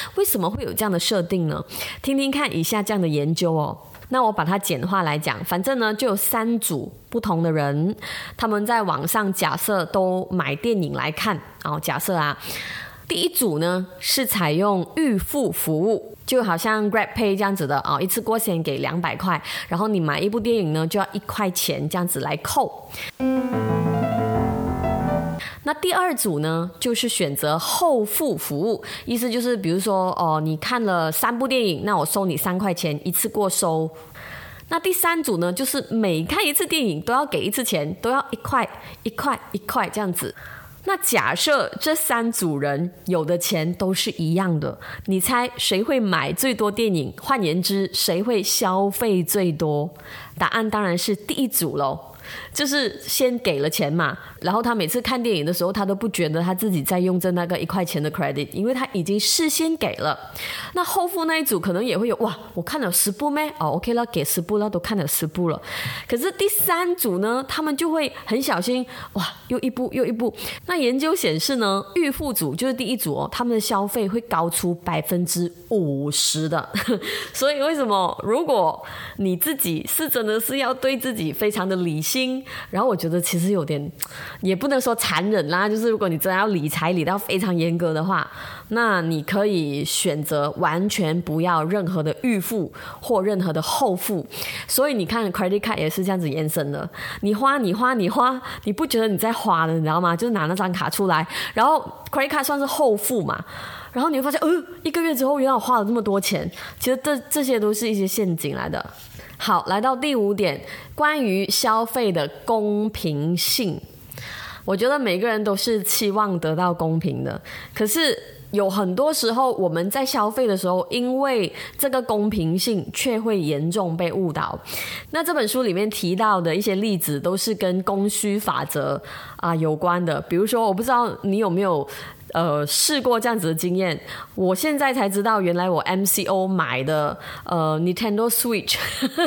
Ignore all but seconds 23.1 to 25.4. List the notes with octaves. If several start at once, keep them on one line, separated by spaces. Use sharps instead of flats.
C4
B3
A2
E3
A2
F5
A2 E5
F5
A2
F1
F1
F1
F1 E5
E2
D5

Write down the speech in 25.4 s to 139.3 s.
那第二组呢就是选择后付服务，意思就是比如说哦，你看了三部电影，那我收你三块钱，一次过收。那第三组呢，就是每看一次电影都要给一次钱，都要一块一块一块这样子。那假设这三组人有的钱都是一样的，你猜谁会买最多电影？换言之，谁会消费最多？答案当然是第一组喽。就是先给了钱嘛，然后他每次看电影的时候，他都不觉得他自己在用这那个一块钱的 credit，因为他已经事先给了。那后付那一组可能也会有哇，我看了十部咩？哦，OK 了，给十部了，都看了十部了。可是第三组呢，他们就会很小心，哇，又一部又一部。那研究显示呢，预付组就是第一组哦，他们的消费会高出百分之五十的。所以为什么如果你自己是真的是要对自己非常的理性？然后我觉得其实有点，也不能说残忍啦。就是如果你真的要理财理到非常严格的话，那你可以选择完全不要任何的预付或任何的后付。所以你看，credit card 也是这样子延伸的。你花，你花，你花，你不觉得你在花了，你知道吗？就是拿那张卡出来，然后 credit card 算是后付嘛。然后你会发现，呃，一个月之后原来我花了这么多钱。其实这这些都是一些陷阱来的。好，来到第五点，关于消费的公平性。我觉得每个人都是期望得到公平的，可是有很多时候我们在消费的时候，因为这个公平性，却会严重被误导。那这本书里面提到的一些例子，都是跟供需法则啊有关的。比如说，我不知道你有没有。呃，试过这样子的经验，我现在才知道，原来我 MCO 买的呃 Nintendo Switch，